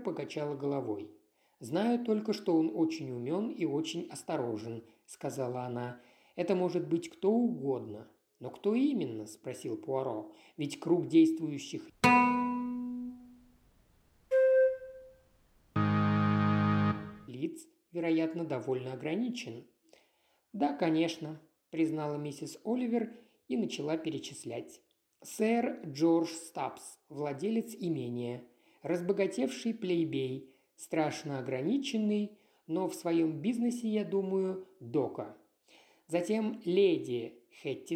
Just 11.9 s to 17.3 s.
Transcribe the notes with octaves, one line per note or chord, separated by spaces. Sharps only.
B3
C5
G#2 D#3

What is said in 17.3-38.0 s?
лиц, вероятно, довольно ограничен». «Да, конечно»,– признала миссис Оливер и начала перечислять. Сэр Джордж Стабс, владелец имения, разбогатевший плейбей, страшно ограниченный, но в своем бизнесе, я думаю, дока. Затем леди Хетти